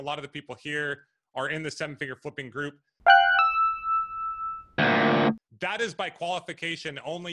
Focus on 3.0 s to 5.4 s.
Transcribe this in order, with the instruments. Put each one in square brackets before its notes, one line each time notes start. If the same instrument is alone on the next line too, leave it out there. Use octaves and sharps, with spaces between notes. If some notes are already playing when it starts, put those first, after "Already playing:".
[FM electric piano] F5 G5 F#6
E6
[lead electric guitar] D2 A#2